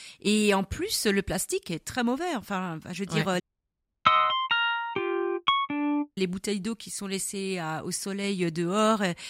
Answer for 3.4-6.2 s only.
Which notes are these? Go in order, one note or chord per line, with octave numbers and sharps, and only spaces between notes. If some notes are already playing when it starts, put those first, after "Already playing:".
D#5 F#5 C6 D#6 E6
C6
A#5 F6
F4 G4
C#6
D4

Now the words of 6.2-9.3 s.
les bouteilles d'eau qui sont laissées à- au soleil euh, dehors, euh,